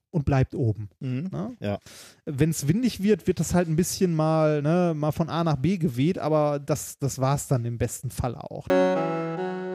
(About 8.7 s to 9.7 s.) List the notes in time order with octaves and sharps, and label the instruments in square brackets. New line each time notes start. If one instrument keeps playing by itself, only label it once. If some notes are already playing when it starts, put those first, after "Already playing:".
Already playing: [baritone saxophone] F#3 [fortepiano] C#4
[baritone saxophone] E3
F#3